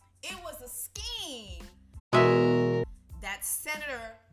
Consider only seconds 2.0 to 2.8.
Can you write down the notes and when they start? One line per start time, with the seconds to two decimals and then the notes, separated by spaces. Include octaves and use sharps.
2.13 E2 B2 G#3 F#4 A#4 E5